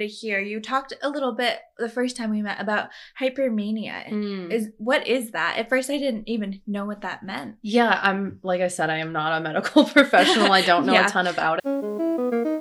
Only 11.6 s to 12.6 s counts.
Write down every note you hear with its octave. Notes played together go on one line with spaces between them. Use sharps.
C#4
G#3
E4
B3
A#3
D#4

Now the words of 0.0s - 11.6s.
to here, you talked a little bit the first time we met about hypermania. Mm. Is what is that? At first, I didn't even know what that meant. Yeah, I'm like I said, I am not a medical professional. I don't know Yeah. a ton about